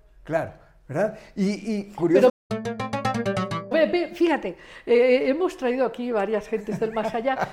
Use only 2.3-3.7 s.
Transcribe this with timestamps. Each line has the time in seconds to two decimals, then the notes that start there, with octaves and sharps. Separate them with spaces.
2.51 A3
2.65 A#3
2.80 C4
2.93 C#4
3.05 C4
3.14 A#3
3.26 G3
3.37 F#3
3.51 E3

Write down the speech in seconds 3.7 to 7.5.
Pero ve, ve, fíjate, eh, hemos traído aquí varias gentes del más allá.